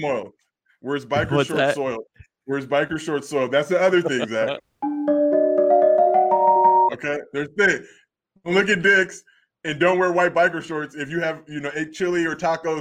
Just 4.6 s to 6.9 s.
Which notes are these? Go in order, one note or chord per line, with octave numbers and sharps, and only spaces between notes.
D4 G#5
D4 D5
F#4 D#5
F#4 D5
F5
D5 D#5
F5
F#4
F#5
D5 A#5
A#5
F#4
A#5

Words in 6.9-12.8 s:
Okay, there's thing. Look at dicks and don't wear white biker shorts if you have you know ate chili or tacos